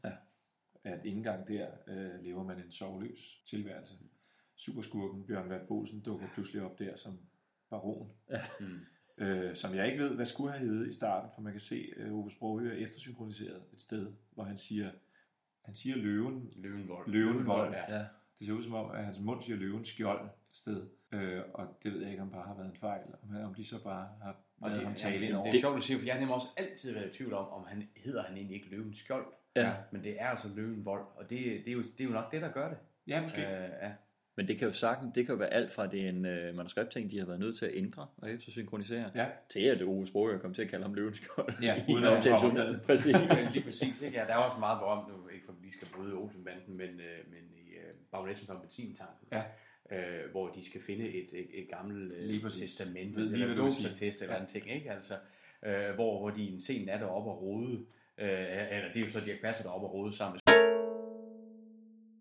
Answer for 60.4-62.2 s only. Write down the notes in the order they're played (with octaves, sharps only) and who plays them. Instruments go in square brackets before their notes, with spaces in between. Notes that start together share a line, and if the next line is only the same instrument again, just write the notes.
[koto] A3 A#4 C#5 G#5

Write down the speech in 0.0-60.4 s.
Ja. At ikke engang der øh, lever man en sovløs tilværelse. Superskurken Bjørn Vert Bolsen dukker pludselig op der som baron. Ja. Mm. Øh, som jeg ikke ved, hvad skulle have heddet i starten, for man kan se, at Ove Sprogø er eftersynkroniseret et sted, hvor han siger, han siger løven, Løvenvold. løvenvold. Ja. Ja. Det ser ud som om, at hans mund siger løven skjold et sted, øh, og det ved jeg ikke, om bare har været en fejl, om, han, om de så bare har Og det, ham tale ja, ind over. det er sjovt, du siger, for jeg har nemlig også altid været i tvivl om, om han hedder han egentlig ikke Løvens Skjold. Ja. Men det er altså Løvenvold, og det, det, er jo, det er jo nok det, der gør det. Ja, måske. Øh, ja. Men det kan jo sagtens, det kan jo være alt fra, det er en øh, manuskriptting, de har været nødt til at ændre og eftersynkronisere, Ja. til at Ove Sprogø kom til at kalde ham Løvenskjold. Ja, i uden en at have. Præcis. Ja, præcis. Ikke? Ja, der er også meget berømt, nu ikke for at vi skal bryde Olsenbanden, men, øh, men i øh, Bagnæssens om benzintanken, Ja. øh, hvor de skal finde et, et, et gammelt øh, Lige testament, lige, eller dåbsattest eller Ja. en ting, ikke? Altså, øh, hvor, hvor de en sen nat er oppe og rode, øh, eller det er jo så Dirk Passer, der er oppe og rode sammen med